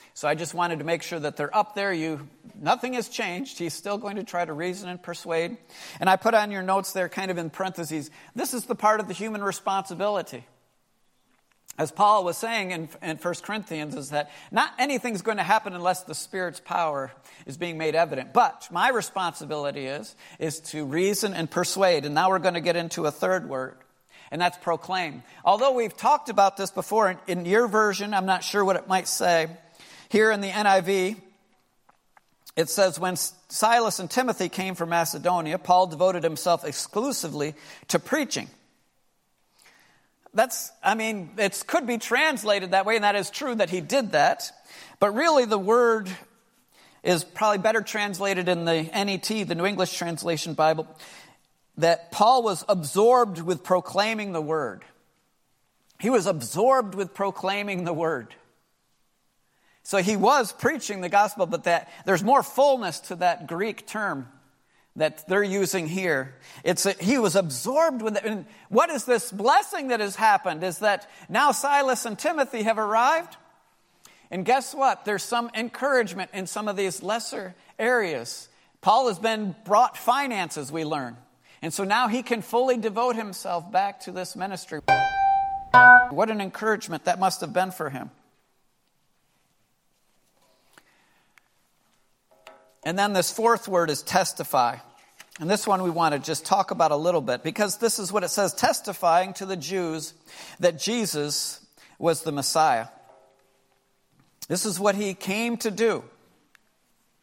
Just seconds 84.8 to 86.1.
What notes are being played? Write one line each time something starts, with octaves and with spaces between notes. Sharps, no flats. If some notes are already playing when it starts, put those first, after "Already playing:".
G5
B3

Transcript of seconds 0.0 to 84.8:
So I just wanted to make sure that they're up there. You, nothing has changed. He's still going to try to reason and persuade. And I put on your notes there, kind of in parentheses, this is the part of the human responsibility as Paul was saying in, in 1 Corinthians, is that not anything's going to happen unless the Spirit's power is being made evident. But my responsibility is, is to reason and persuade. And now we're going to get into a third word, and that's proclaim. Although we've talked about this before, in, in your version, I'm not sure what it might say. Here in the NIV, it says, when Silas and Timothy came from Macedonia, Paul devoted himself exclusively to preaching that's, I mean, it could be translated that way, and that is true that he did that. But really, the word is probably better translated in the NET, the New English Translation Bible, that Paul was absorbed with proclaiming the word. He was absorbed with proclaiming the word. So he was preaching the gospel, but that there's more fullness to that Greek term that they're using here. It's a, he was absorbed with it. And what is this blessing that has happened? Is that now Silas and Timothy have arrived? And guess what? There's some encouragement in some of these lesser areas. Paul has been brought finances, we learn. And so now he can fully devote himself back to this ministry.